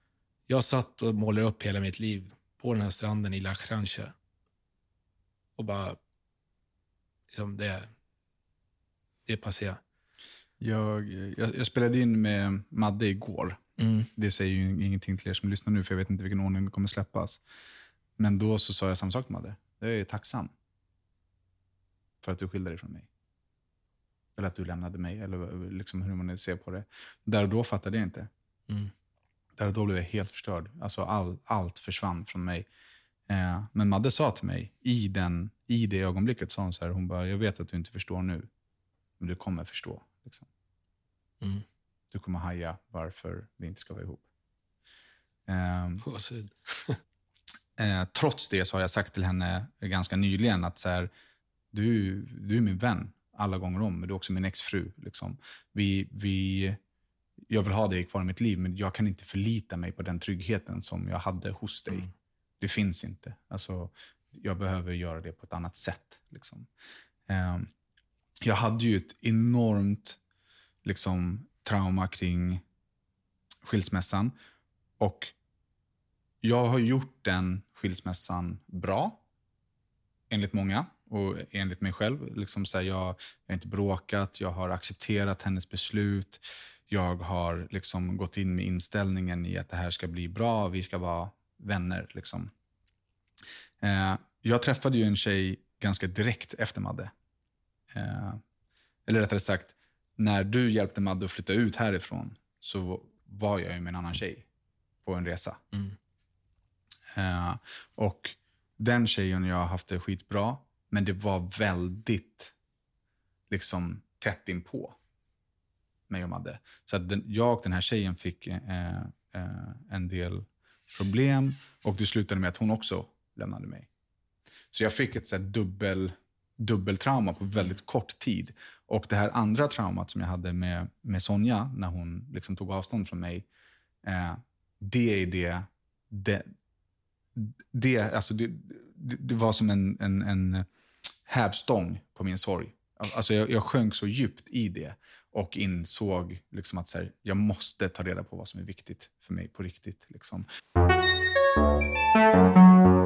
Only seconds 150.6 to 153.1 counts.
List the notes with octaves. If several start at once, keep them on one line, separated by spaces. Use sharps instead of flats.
F2
F#4
A#6
C#5
D2
D7
A5
A3
F#2
F#3
F#2